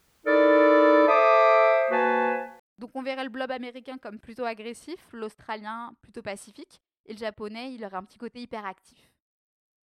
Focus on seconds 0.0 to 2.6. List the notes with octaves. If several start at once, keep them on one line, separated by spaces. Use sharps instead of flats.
D#4 E4 A4 A#4 D5
A4 C5 E5 D6 D#6
A#3 F#4 B4 C5 G#5 A5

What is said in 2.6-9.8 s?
donc on verrait le blob américain comme plutôt agressif, l'australien plutôt pacifique, et le japonais, il aurait un petit côté hyperactif.